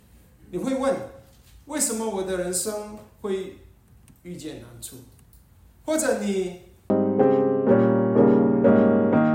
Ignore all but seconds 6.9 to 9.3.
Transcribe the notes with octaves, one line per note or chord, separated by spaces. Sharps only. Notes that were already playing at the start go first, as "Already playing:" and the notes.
Already playing: G#2 G3 C4 D#4
C#3 G#3 C4 G4
A#2 G3 A#3 C#4
D#2 C#3 G3 A#3 C#4
G#2 G3 A#3 C#4
D#3 A#3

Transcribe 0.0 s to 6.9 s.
你会问：为什么我的人生会遇见难处？或者你